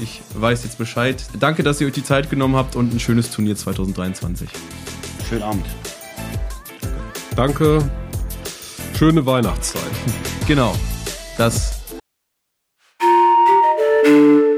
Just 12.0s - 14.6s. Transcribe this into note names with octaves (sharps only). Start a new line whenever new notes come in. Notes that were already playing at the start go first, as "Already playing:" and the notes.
F4 A#5
G4
D#5
A4 D5
D4